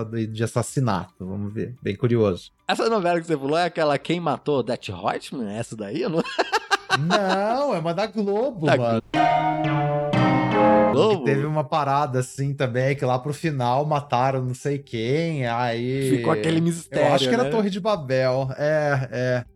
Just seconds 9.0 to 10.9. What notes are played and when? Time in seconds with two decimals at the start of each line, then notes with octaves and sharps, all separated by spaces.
9.14 D#3 D#4 F5 F#5
9.64 D3
10.13 B1 C3 C4 D#4
10.51 A3 G#4 C5